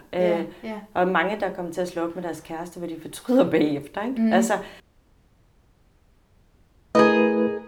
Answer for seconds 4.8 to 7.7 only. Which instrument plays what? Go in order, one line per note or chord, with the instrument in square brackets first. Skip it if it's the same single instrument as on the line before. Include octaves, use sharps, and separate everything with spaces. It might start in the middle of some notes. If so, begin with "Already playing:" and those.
[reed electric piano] A3 E4 B4 [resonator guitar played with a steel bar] G#4 A#4 D#5